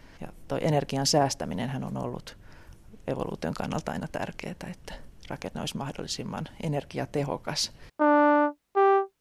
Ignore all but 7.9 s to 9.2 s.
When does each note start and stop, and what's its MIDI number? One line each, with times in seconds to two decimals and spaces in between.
8.00 8.47 62
8.76 9.02 67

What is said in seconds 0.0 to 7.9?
Ja toi energian säästäminen on ollut evoluution kannalta aina tärkeää, että rakenne olisi mahdollisimman energiatehokas.